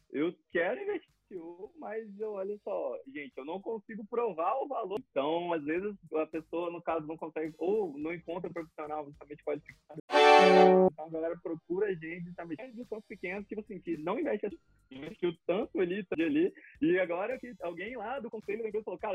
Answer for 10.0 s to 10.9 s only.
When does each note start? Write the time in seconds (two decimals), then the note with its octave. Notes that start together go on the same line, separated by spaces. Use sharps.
10.12 D4 F#4 A4 D5 G5
10.41 F#3